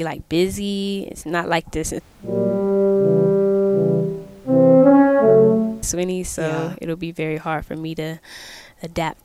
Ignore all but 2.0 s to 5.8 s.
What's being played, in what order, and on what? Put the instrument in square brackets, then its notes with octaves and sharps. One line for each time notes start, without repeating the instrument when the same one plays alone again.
[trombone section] A#2 F#3 G3
C#3 E3
C#3 E3
C3 E3 C4
C#4
C#3 F#3 A3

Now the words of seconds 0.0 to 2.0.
like busy. It's not like this in